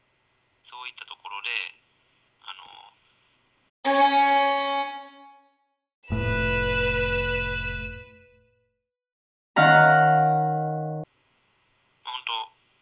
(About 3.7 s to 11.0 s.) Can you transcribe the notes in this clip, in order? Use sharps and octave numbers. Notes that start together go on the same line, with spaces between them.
C#4
F1 A2 B4 E7
D#3 C#4 F5 F#5 A#5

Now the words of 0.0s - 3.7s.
そういったところで、あの、